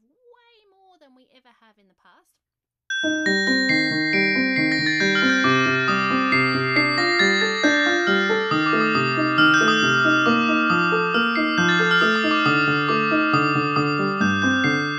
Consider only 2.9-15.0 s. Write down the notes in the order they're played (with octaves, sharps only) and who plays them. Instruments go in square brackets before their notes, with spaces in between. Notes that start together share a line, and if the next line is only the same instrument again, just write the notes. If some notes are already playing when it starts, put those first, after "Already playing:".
Already playing: [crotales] G6
[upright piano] D#4
[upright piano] G3 [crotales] A#6
[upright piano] C4 [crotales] A#6
[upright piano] D#3 [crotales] C7
[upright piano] D#3
[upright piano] G3 [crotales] D7
[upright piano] C4
[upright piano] D#3 [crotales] C7
[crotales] A#6
[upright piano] D#3
[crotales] A6
[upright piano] G3 [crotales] G6
[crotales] F6
[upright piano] C4
[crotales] G6
[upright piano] C3 [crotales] D6
[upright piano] C3
[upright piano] G3 [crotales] D#6
[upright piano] C4
[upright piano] C3 [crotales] C7
[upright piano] C3
[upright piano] D4 [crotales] C7
[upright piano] F4 [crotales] A#6
[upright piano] G3 [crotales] A6
[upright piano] A4 [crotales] A6
[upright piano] D4 [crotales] G6
[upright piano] F4
[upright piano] G3 [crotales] F6
[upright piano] A4
[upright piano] D#3 [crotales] D#6
[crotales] D6
[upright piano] A3
[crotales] D#6
[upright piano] C3 [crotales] D#6
[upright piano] D#4
[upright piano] D#3 [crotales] F6
[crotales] G6
[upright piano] A3
[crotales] D#6
[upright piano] C3
D#4
[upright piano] A#3 [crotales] D6
[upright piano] D#4
[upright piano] F3 [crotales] D#6
[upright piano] A4
[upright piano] A#3 [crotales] F6
[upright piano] D#4 [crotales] C7
[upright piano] F3 [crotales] G6
[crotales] A6
[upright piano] A4 [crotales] G6
[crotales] F6
[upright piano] A3 [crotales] D#6
[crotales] D#6
[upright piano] D#4
[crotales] D6
[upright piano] D3 [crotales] D#6
[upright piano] D3
[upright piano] A3 [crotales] D6
[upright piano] D#4
[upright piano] D3 [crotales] D#6
[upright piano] D3
[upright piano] D3 [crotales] D#6
[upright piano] G3
[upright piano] G2 [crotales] G6
[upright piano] C4 [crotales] G6
[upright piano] D3 [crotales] C7